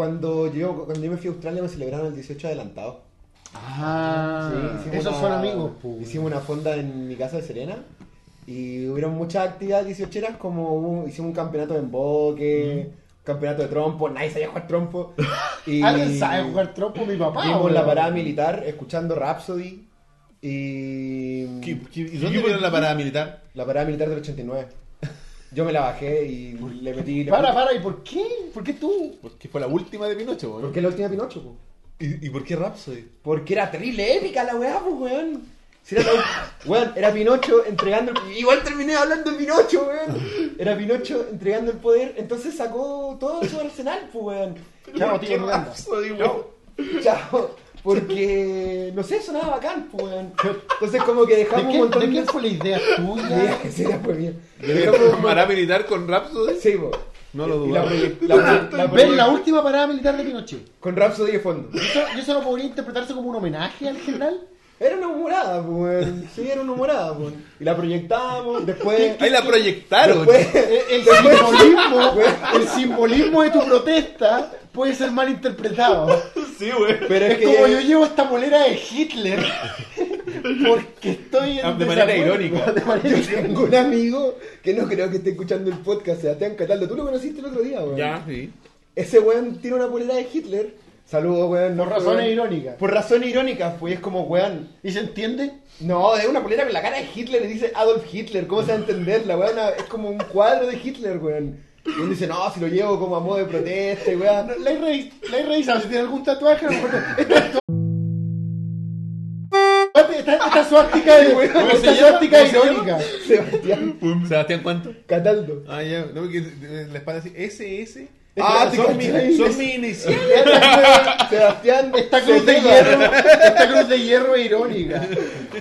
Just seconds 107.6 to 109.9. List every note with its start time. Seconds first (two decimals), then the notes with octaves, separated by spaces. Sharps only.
107.69 A2 E3
109.53 G4 D6